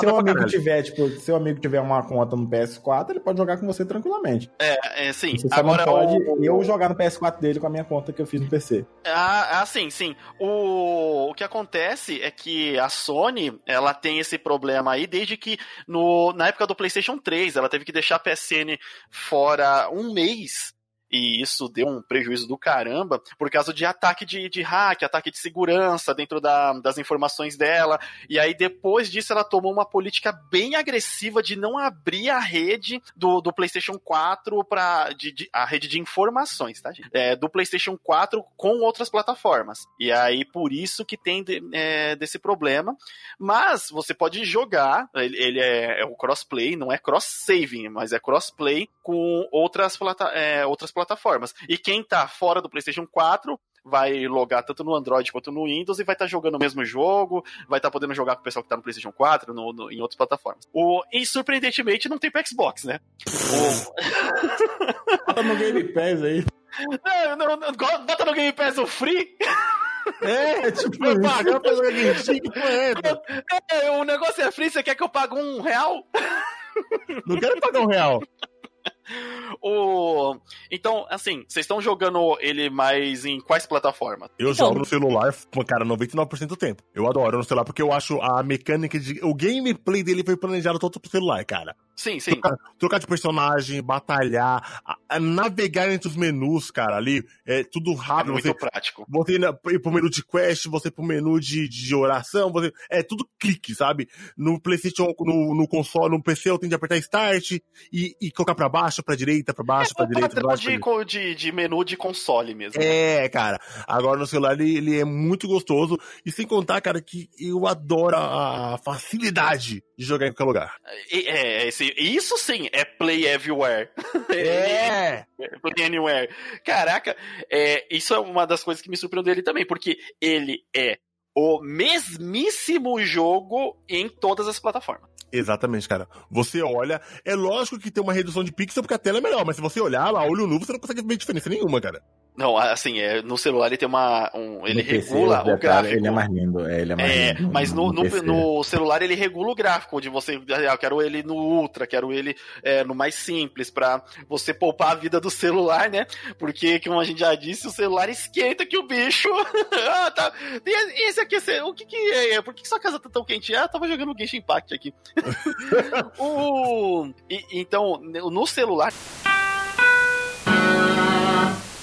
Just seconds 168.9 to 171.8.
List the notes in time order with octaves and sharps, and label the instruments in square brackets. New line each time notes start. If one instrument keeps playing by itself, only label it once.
[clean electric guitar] G4
B4
[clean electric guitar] D#2 G#2 [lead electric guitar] F#3